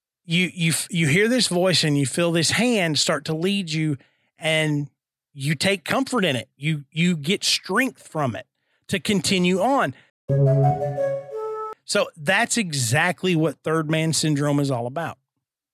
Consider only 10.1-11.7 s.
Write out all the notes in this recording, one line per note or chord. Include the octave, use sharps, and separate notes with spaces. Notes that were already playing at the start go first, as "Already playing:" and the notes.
C#3 C#5
E5
F#5
D5
C#5
A4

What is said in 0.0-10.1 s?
you you you hear this voice and you feel this hand start to lead you, and you take comfort in it. You you get strength from it to continue on.